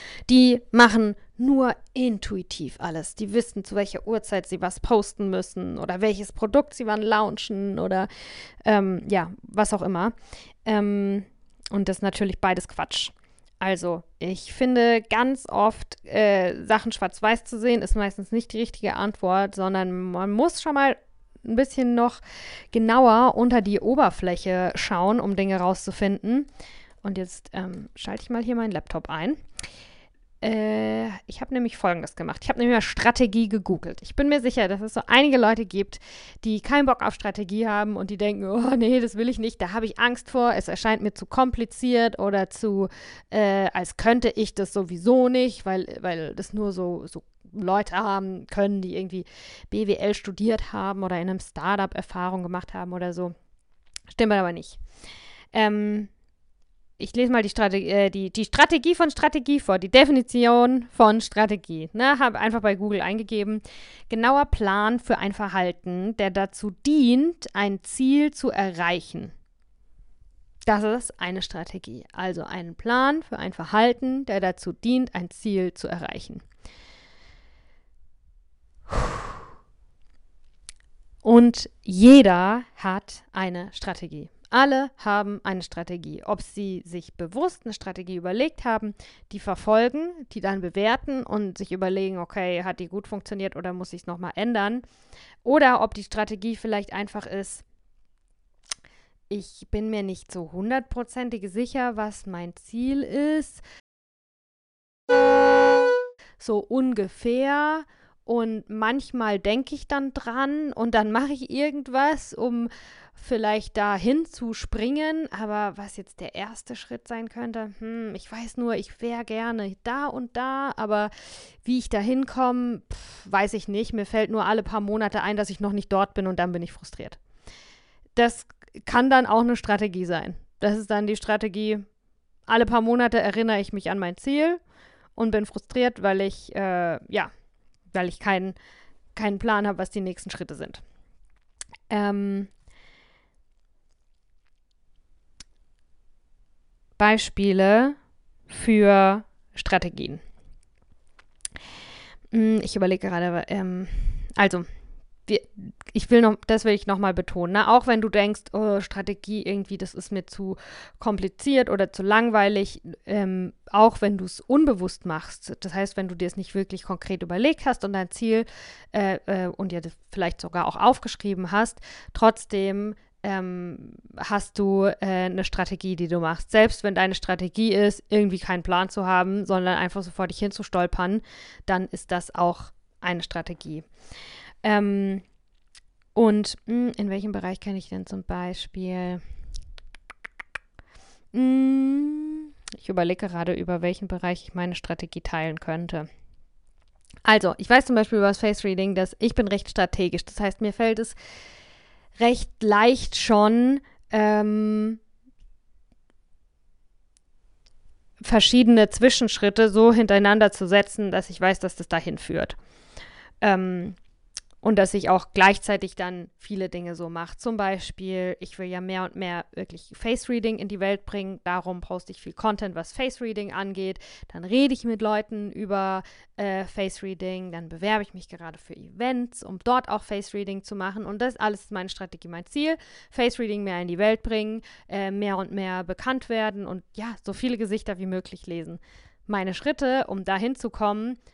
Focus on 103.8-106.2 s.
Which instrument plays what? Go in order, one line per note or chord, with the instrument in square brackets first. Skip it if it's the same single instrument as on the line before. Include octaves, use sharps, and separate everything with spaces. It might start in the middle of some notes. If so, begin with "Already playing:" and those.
[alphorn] C#4 [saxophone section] B4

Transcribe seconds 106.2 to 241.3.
so ungefähr. Und manchmal denke ich dann dran und dann mache ich irgendwas, um vielleicht dahin zu springen, aber was jetzt der erste Schritt sein könnte, hm, ich weiß nur, ich wäre gerne da und da, aber wie ich da hinkomme, weiß ich nicht. Mir fällt nur alle paar Monate ein, dass ich noch nicht dort bin und dann bin ich frustriert. Das kann dann auch eine Strategie sein. Das ist dann die Strategie, alle paar Monate erinnere ich mich an mein Ziel und bin frustriert, weil ich, äh, ja, weil ich keinen keinen Plan habe, was die nächsten Schritte sind. Ähm, Beispiele für Strategien. Hm, ich überlege gerade, ähm, also ich will noch, das will ich nochmal betonen, ne? auch wenn du denkst, oh, Strategie irgendwie, das ist mir zu kompliziert oder zu langweilig, ähm, auch wenn du es unbewusst machst, das heißt, wenn du dir es nicht wirklich konkret überlegt hast und dein Ziel äh, äh, und dir das vielleicht sogar auch aufgeschrieben hast, trotzdem ähm, hast du äh, eine Strategie, die du machst. Selbst wenn deine Strategie ist, irgendwie keinen Plan zu haben, sondern einfach so vor dich hinzustolpern, dann ist das auch eine Strategie. Ähm, und mh, hm, in welchem Bereich kann ich denn zum Beispiel? Mh, hm, ich überlege gerade, über welchen Bereich ich meine Strategie teilen könnte. Also, ich weiß zum Beispiel über das Face Reading, dass ich bin recht strategisch. Das heißt, mir fällt es recht leicht schon, ähm, verschiedene Zwischenschritte so hintereinander zu setzen, dass ich weiß, dass das dahin führt. Ähm, und dass ich auch gleichzeitig dann viele Dinge so mache. Zum Beispiel, ich will ja mehr und mehr wirklich Face Reading in die Welt bringen. Darum poste ich viel Content, was Face Reading angeht. Dann rede ich mit Leuten über äh, Face Reading. Dann bewerbe ich mich gerade für Events, um dort auch Face Reading zu machen. Und das alles ist meine Strategie, mein Ziel. Face Reading mehr in die Welt bringen, äh, mehr und mehr bekannt werden und ja, so viele Gesichter wie möglich lesen. Meine Schritte, um dahin zu kommen,